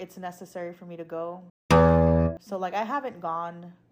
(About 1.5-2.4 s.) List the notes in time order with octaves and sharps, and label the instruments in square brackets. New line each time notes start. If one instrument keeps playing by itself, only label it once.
[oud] E2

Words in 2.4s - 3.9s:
So like I haven't gone